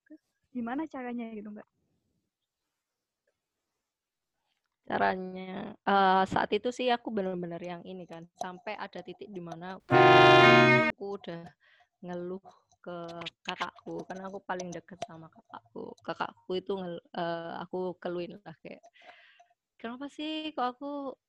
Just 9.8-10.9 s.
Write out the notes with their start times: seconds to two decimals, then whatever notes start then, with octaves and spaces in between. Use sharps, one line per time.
9.91 C3 D#3 F4 F#4
10.40 A#3 D#4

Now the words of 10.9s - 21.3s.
aku udah ngeluh ke kakakku karena aku paling deket sama kakakku kakakku itu ngel, uh, aku keluin lah kayak kenapa sih kok aku